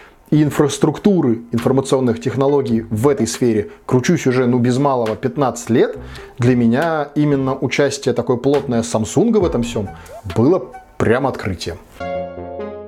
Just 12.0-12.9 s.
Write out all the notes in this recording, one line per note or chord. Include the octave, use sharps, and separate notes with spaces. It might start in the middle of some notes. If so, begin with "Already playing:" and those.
Already playing: F2 C#5 F5
F2
F2
G#3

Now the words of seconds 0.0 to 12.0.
и инфраструктуры информационных технологий в этой сфере кручусь уже, ну, без малого 15 лет, для меня именно участие такое плотное Samsung в этом всем было прям открытием.